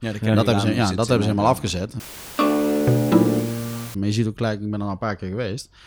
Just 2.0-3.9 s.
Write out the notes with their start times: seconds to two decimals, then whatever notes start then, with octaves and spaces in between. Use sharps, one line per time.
2.39 D2 A3 D4 C#6 D6
2.87 B2
3.12 A#2 F#3 D#4 E4